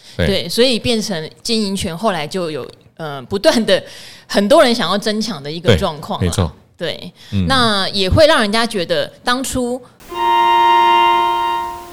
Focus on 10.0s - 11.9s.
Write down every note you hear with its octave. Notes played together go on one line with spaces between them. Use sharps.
F4 A#5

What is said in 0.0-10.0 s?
对，所以变成经营权后来就有呃不断的很多人想要争抢的一个状况，没错，对，那也会让人家觉得当初。